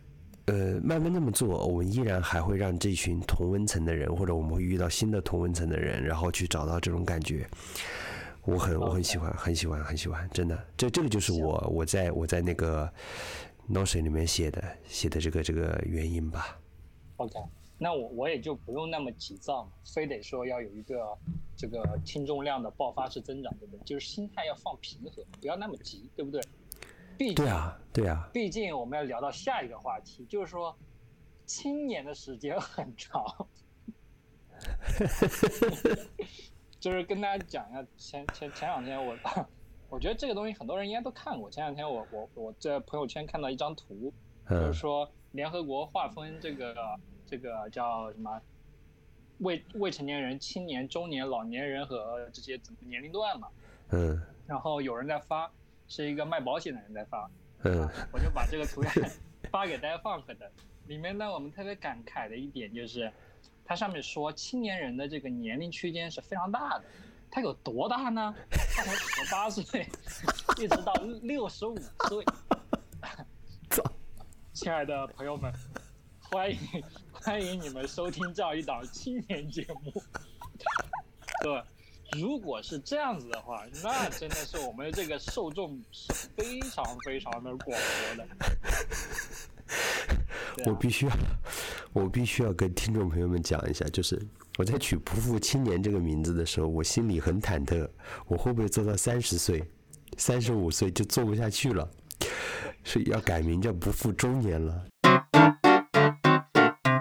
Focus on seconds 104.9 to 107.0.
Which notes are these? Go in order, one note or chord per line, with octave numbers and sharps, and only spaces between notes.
C3 F#3 C4
G2 D#3 A3 D4
G3 A#3 D4 F#4
G2 D3 F#3 A3
D#3 F#3 C4 F#4
A#2 A3 D4 F#4 A#4
C3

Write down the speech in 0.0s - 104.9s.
呃，慢慢那么做，我们依然还会让这群同温层的人，或者我们会遇到新的同温层的人，然后去找到这种感觉。我很我很喜欢，很喜欢，很喜欢，真的，这这个就是我我在我在那个 Notion 里面写的写的这个这个原因吧。OK，那我我也就不用那么急躁嘛，非得说要有一个这个听众量的爆发式增长，对不对？就是心态要放平和，不要那么急，对不对？毕竟对啊，对啊，毕竟我们要聊到下一个话题，就是说青年的时间很长，就是跟大家讲一下，前前前两天我，我觉得这个东西很多人应该都看过。前两天我我我在朋友圈看到一张图，就是嗯说联合国划分这个这个叫什么未未成年人、青年、中年、老年人和这些怎么年龄段嘛。嗯然后有人在发，是一个卖保险的人在发，嗯我就把这个图片发给大家放可的。里面呢，我们特别感慨的一点就是，它上面说青年人的这个年龄区间是非常大的，他有多大呢？他从十八岁一直到六十五岁。操！亲爱的朋友们，欢迎欢迎你们收听这样一档青年节目。对，如果是这样子的话，那真的是我们这个受众是非常非常的广博的。啊我必须要，我必须要跟听众朋友们讲一下，就是我在取“不负青年”这个名字的时候，我心里很忐忑，我会不会做到三十岁、三十五岁就做不下去了？所以要改名叫“不负中年”了。